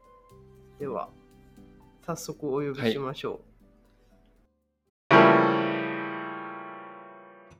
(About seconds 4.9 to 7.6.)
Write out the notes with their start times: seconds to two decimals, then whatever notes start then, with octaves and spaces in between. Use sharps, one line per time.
5.11 C#3 E3 F3 G3 A3 A#3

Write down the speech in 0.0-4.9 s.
では、早速お呼びしましょう。